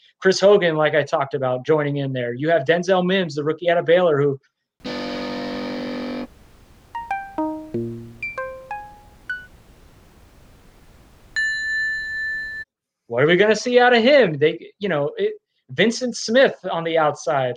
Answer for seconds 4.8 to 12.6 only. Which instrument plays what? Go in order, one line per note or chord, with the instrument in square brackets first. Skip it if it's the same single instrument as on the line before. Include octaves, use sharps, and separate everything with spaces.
[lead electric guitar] B3 D4
[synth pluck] A#5
G5
D#4
A#2
D7
C5
G#5
F#6
[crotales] A6